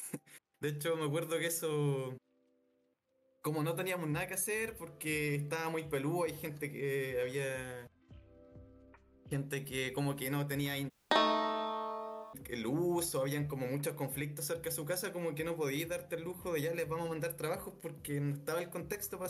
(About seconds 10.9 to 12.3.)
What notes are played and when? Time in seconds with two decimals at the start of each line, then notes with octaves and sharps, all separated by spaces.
11.11 A3 D#4